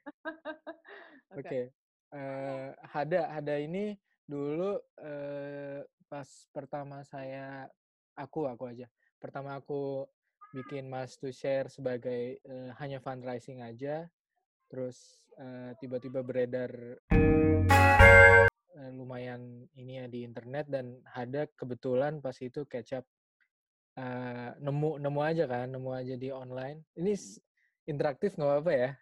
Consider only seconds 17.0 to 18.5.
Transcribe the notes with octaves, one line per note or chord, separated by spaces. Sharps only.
F#2 D#3 A#3
C#4 F#4 G#5
G2 A#4 C#5 F5 G6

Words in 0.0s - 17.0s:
Oke. Eh, Hada, Hada ini dulu eh, pas pertama saya aku aku aja. Pertama aku bikin Mas to Share sebagai eh, hanya fundraising aja. Terus eh, tiba-tiba beredar